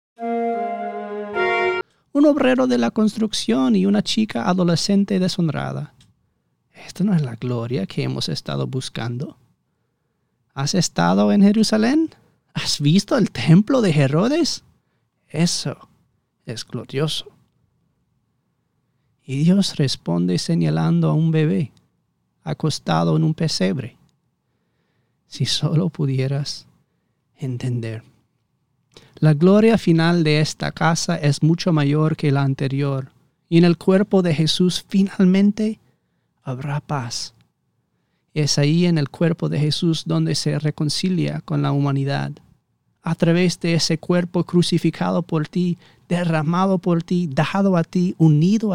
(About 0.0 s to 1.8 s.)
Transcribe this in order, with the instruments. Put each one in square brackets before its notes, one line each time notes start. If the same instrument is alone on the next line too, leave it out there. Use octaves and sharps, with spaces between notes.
[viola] A#3 [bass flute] F5
[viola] G#3
[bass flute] F#4 [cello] A#4 [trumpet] F5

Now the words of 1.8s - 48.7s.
un obrero de la construcción y una chica adolescente deshonrada. Esta no es la gloria que hemos estado buscando. ¿Has estado en Jerusalén? ¿Has visto el templo de Herodes? Eso es glorioso. Y Dios responde señalando a un bebé acostado en un pesebre. Si solo pudieras entender. La gloria final de esta casa es mucho mayor que la anterior, y en el cuerpo de Jesús finalmente habrá paz. Es ahí en el cuerpo de Jesús donde se reconcilia con la humanidad. A través de ese cuerpo crucificado por ti, derramado por ti, dado a ti, unido